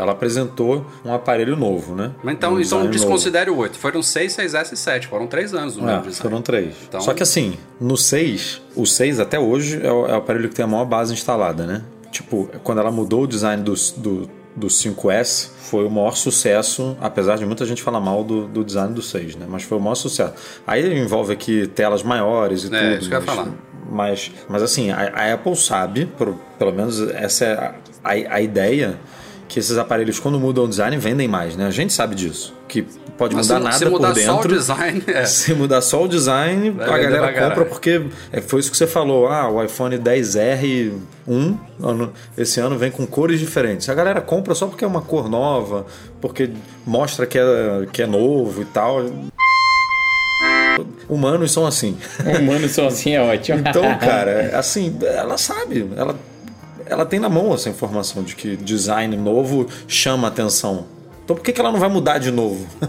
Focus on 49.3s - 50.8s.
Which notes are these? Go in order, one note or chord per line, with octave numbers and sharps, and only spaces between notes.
C6
C6
C4 E4 G4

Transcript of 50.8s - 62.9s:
Humanos são assim. Humanos são assim, é ótimo. Então, cara, é assim, ela sabe, ela, ela tem na mão essa informação de que design novo chama atenção. Então por que, que ela não vai mudar de novo?